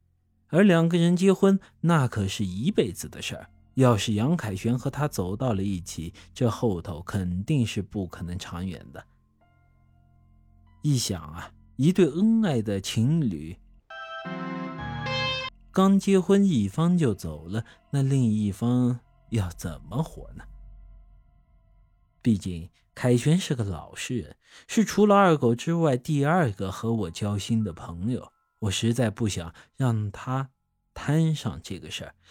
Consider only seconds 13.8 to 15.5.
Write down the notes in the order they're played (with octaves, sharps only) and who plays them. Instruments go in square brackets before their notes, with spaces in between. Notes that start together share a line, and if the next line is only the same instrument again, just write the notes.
[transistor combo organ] E5 G5
E3 F#3 C4
D2 A#2 G#5
[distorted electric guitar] C5